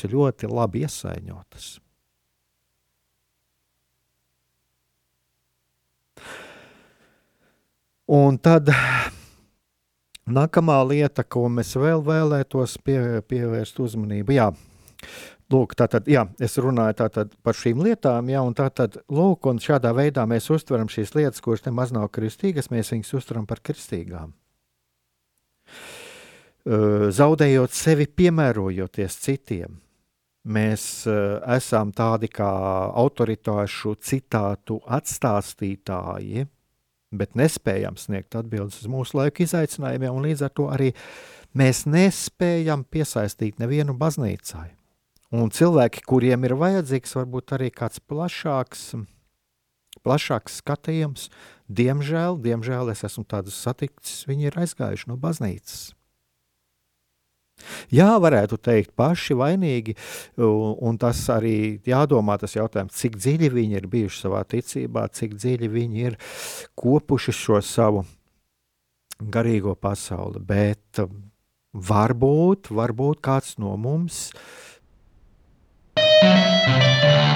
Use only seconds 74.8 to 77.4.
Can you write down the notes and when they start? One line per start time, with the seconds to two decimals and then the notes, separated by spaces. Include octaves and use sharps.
75.97 D#5
76.22 F#3
76.36 E5
76.67 C3
76.81 D5
77.03 D2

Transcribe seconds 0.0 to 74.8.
ir ļoti labi iesaiņotas. Un tad nākamā lieta, ko mēs vēl vēlētos pie, pievērst uzmanību, jā, Lūk, tātad, jā, es runāju tātad par šīm lietām, jā, un tātad, lūk, un šādā veidā mēs uztveram šīs lietas, kuras nemaz nav kristīgas, mēs viņus uztveram par kristīgām. Zaudējot sevi, piemērojoties citiem, mēs esam tādi kā autoritāšu citātu atstāstītāji, bet nespējam sniegt atbildes uz mūsu laika izaicinājumiem, un līdz ar to arī mēs nespējam piesaistīt nevienu baznīcai. Un cilvēki, kuriem ir vajadzīgs, varbūt arī kāds plašāks, plašāks skatījums, diemžēl, diemžēl es esmu tādus saticis, viņi ir aizgājuši no baznīcas. Jā, varētu teikt, paši vainīgi, un tas arī jādomā tas jautājums, cik dziļi viņi ir bijuši savā ticībā, cik dziļi viņi ir kopuši šo savu garīgo pasauli, bet varbūt, varbūt kāds no mums uh,